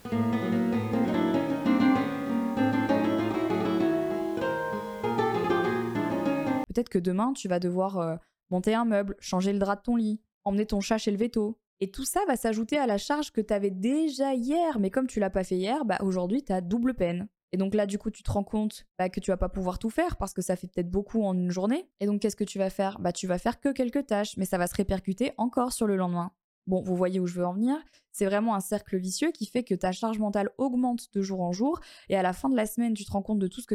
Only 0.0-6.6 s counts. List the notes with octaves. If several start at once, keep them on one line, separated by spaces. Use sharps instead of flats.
B3
A2 A#3
B3
F#3 A#3
A#3
A2 B3
A#3 C4
F#3 A#3 D#4
D4 E4
D#3 C#4 D#4
C#4 D#4
G3 A#3 C4 D4
C4 D4
D#3 B3 C#4
G3 A#3
A2 C4 D4
C4 D4
F#3 A3 C#4 D#4
D4 E4
A2 D#4 F4
G4
E4 F#4
F#3 A3 F#4 G#4
G4
E4 F#4
D#3 E4 F#4
G#3
B4
D#3 A#4 C5
G#3
A#2 G#4 A#4
G4 A4
F3 G#3 F#4 G#4
G#4
F4 G4
A#2 F#4 G#4
F3 G#3 D4 E4
C#4 D#4
D#3 C#4 D#4
C4 D4